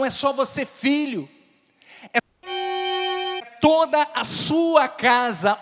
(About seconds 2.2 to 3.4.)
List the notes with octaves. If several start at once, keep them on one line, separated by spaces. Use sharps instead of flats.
F#4 G5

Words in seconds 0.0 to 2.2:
é só você, filho, é